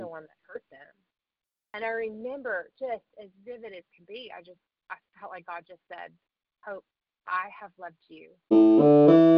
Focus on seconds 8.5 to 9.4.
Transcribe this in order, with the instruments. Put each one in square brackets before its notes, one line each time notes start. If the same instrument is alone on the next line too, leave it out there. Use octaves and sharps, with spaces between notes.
[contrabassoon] A2
D3
E3